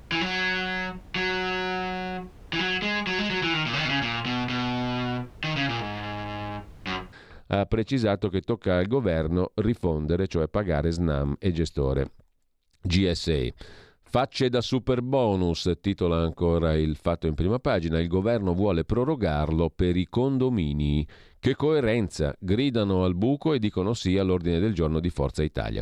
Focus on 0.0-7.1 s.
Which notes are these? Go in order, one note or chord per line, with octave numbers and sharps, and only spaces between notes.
E3
F#3
F#3
E3
F#3
G#3
F#3
G#3
F#3
E3
D#3
A#2
C#3
D#3
B2
C#3
A#2
B2
B2
D#3
C#3
A#2
G#2
F#2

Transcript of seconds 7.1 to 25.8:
ha precisato che tocca al governo rifondere, cioè pagare SNAM e gestore GSA. Facce da super bonus, titola ancora il fatto in prima pagina, il governo vuole prorogarlo per i condomini. Che coerenza! Gridano al buco e dicono sì all'ordine del giorno di Forza Italia.